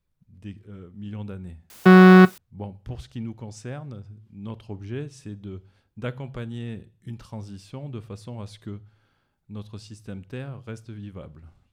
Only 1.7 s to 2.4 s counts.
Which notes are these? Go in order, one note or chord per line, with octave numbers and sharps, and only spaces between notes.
F#3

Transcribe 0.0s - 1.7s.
euh, millions d'années.